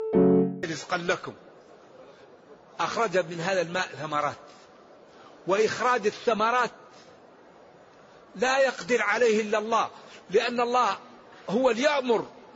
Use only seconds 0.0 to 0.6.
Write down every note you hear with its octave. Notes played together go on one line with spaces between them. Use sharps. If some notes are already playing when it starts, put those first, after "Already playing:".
Already playing: A4
C#3 F#3 A3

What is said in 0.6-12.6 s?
رزقا لكم. أخرج من هذا الماء ثمرات وإخراج الثمرات لا يقدر عليه إلا الله. لأن الله هو اللي يأمر